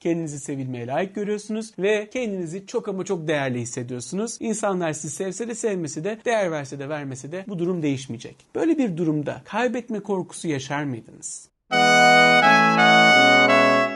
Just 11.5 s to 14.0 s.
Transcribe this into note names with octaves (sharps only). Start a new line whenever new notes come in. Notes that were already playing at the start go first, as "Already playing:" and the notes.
E3 G#3 B3 D#5 F#5
E3 A3 C#4 E5 G#5
D#5 F#5
B2 G#3 C#4
C#5 E5